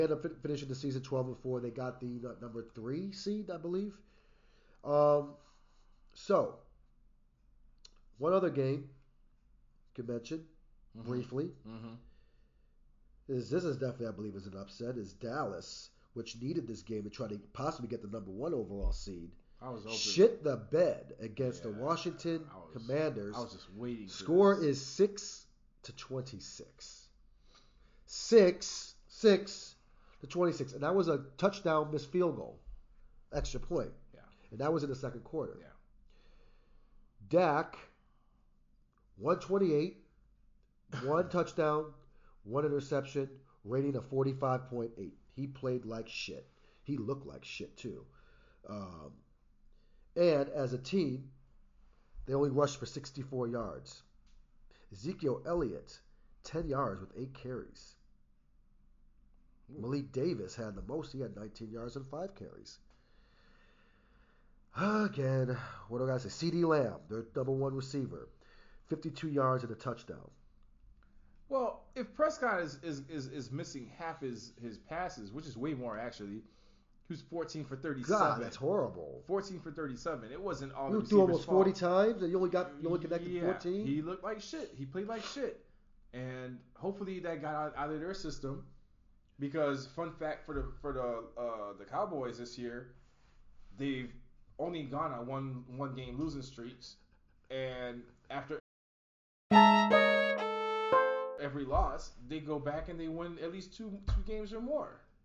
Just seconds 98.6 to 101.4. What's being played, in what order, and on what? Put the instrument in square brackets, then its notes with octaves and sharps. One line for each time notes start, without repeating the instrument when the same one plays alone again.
[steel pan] G#3 A5 [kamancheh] E5 A#5
[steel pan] A#4 D#5 [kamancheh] C#5
[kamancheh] A4
[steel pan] C5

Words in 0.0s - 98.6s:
end up fin- finishing the season 12 and 4. They got the uh, number three seed, I believe. Um, so, one other game you can mention briefly Mm-hmm. is this is definitely, I believe, is an upset. Is Dallas, which needed this game to try to possibly get the number one overall seed, I was hoping. shit the bed against the Washington I was- Commanders. I was just waiting. Score this. is six to twenty-six. Six, six to twenty-six, and that was a touchdown missed field goal, extra point, Yeah. and that was in the second quarter. Yeah. Dak, one twenty-eight, one touchdown, one interception, rating of forty-five point eight. He played like shit. He looked like shit too. Um, and as a team, they only rushed for 64 yards. Ezekiel Elliott, 10 yards with 8 carries. Malik Davis had the most. He had 19 yards and 5 carries. Again, what do I say? CeeDee Lamb, their number one receiver, 52 yards and a touchdown. Well, if Prescott is, is, is, is missing half his, his passes, which is way more actually, was 14 for 37. God, that's horrible. 14 for 37. It wasn't all You threw almost 40 fault. times and you only got you only connected yeah, 14. He looked like shit. He played like shit. And hopefully that got out, out of their system. Because fun fact for the for the uh, the Cowboys this year, they've only gone on one one game losing streaks. And after